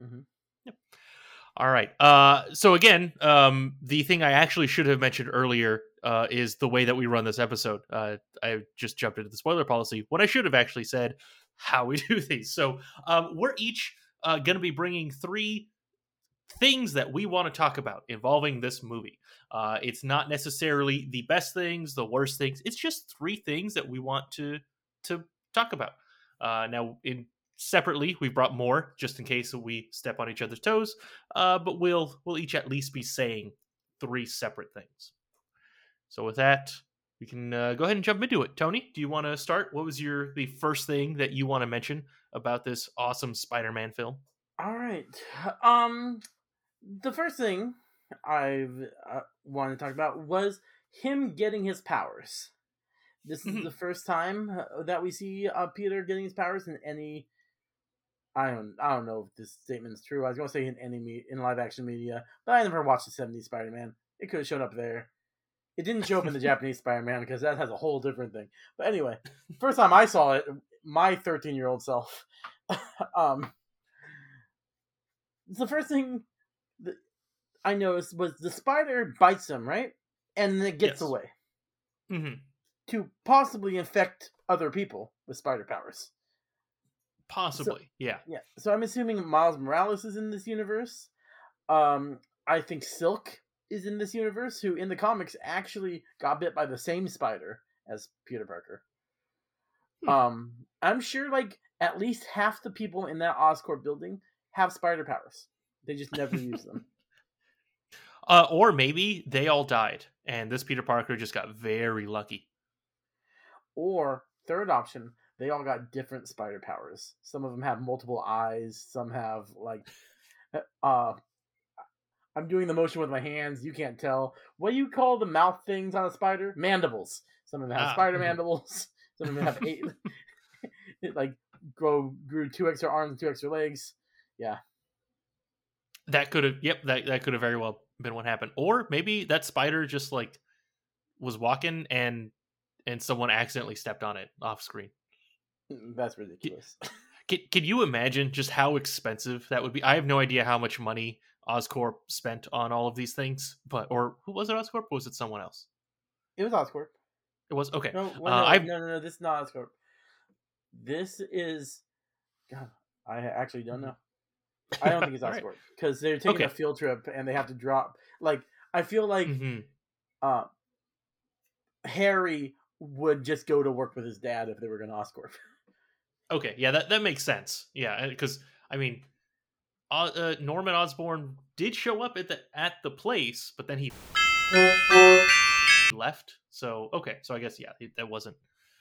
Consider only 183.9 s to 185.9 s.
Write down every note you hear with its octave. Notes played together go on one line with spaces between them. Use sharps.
E6 G#6 C7 E7 G7
F#3 F#6 A6 C7 D#7
F#3 D6 G6 B6 E7 G7
G6 B6 D7 F7
G#6 C#7 E7 G7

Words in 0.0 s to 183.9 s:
Mm-hmm. Yep. All right. Uh, so again, um, the thing I actually should have mentioned earlier uh, is the way that we run this episode. Uh, I just jumped into the spoiler policy. What I should have actually said, how we do these. So um, we're each uh, going to be bringing three things that we want to talk about involving this movie. Uh, it's not necessarily the best things, the worst things. It's just three things that we want to to talk about. Uh, now, in separately, we've brought more just in case we step on each other's toes. Uh, but we'll we'll each at least be saying three separate things. So with that, we can uh, go ahead and jump into it. Tony, do you want to start? What was your the first thing that you want to mention about this awesome Spider-Man film? All right. Um, the first thing I uh, wanted to talk about was him getting his powers. This is mm-hmm. the first time uh, that we see uh, Peter getting his powers in any. I don't. I don't know if this statement is true. I was going to say in any me- in live action media, but I never watched the '70s Spider-Man. It could have shown up there. It didn't show up in the Japanese Spider-Man because that has a whole different thing. But anyway, first time I saw it, my 13-year-old self, um, the first thing that I noticed was the spider bites him, right, and then it gets yes. away. Mm-hmm to possibly infect other people with spider powers. Possibly, so, yeah. Yeah. So I'm assuming Miles Morales is in this universe. Um, I think Silk is in this universe, who in the comics actually got bit by the same spider as Peter Parker. Hmm. Um, I'm sure like at least half the people in that Oscorp building have spider powers. They just never use them. Uh, or maybe they all died, and this Peter Parker just got very lucky. Or third option, they all got different spider powers. Some of them have multiple eyes. Some have like, uh, I'm doing the motion with my hands. You can't tell. What do you call the mouth things on a spider? Mandibles. Some of them have ah. spider mandibles. Some of them have eight. like grow grew two extra arms and two extra legs. Yeah. That could have. Yep. That that could have very well been what happened. Or maybe that spider just like was walking and and someone accidentally stepped on it off screen. Mm, that's ridiculous. Can, can you imagine just how expensive that would be? I have no idea how much money Oscorp spent on all of these things, but or who was it? Oscorp? Or was it someone else? It was Oscorp. It was okay. No, well, uh, no, no, no, no, This is not Oscorp. This is. God, I actually don't know. I don't think it's Oscorp because they're taking okay. a field trip and they have to drop. Like I feel like mm-hmm. uh, Harry would just go to work with his dad if they were going to Oscorp. Okay, yeah, that that makes sense. Yeah, because I mean, uh, uh, Norman Osborn did show up at the at the place, but then he